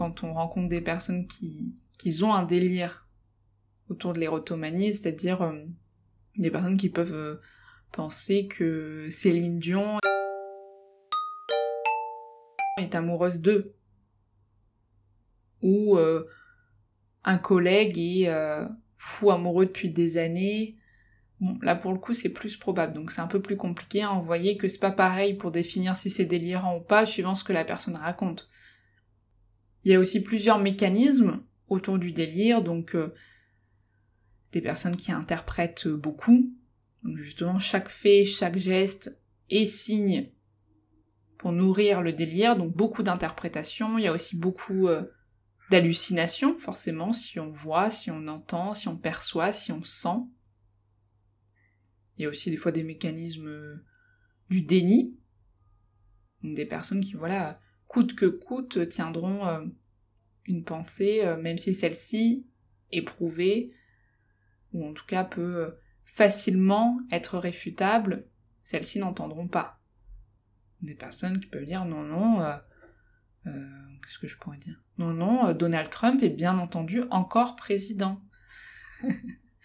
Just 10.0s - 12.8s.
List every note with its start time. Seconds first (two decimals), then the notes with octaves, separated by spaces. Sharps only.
10.03 G4 D5 G5 F6
11.12 D#6
11.49 A#4 D5 G5
11.86 A5
12.59 G5